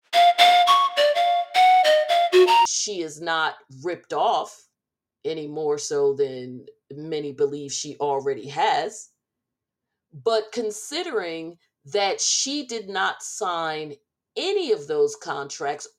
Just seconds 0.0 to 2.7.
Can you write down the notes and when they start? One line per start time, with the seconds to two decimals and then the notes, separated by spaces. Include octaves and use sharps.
0.14 F5
0.39 F5
0.67 C#6
0.97 D5
1.15 F5
1.55 F#5
1.84 D#5
2.09 F5
2.32 F#4
2.47 A#5